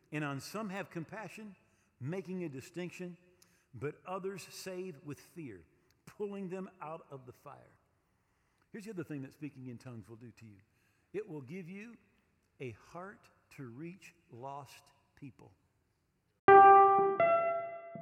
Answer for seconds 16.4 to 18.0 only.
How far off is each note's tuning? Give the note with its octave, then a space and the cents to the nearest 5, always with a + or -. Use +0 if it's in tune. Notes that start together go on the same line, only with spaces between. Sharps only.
G4 +5
E5 +40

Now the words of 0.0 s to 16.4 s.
and on some have compassion, making a distinction, but others save with fear, pulling them out of the fire. Here's the other thing that speaking in tongues will do to you it will give you a heart to reach lost people,